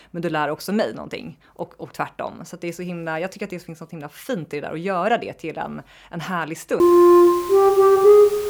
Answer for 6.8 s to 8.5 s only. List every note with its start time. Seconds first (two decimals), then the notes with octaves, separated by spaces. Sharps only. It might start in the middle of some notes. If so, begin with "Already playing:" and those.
Already playing: F4
7.50 G4
7.76 G4
8.04 G#4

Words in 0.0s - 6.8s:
Men du lär också mig någonting och, och tvärtom. Så det är så himla, jag tycker att det finns något himla fint i det där att göra det till en, en härlig stund.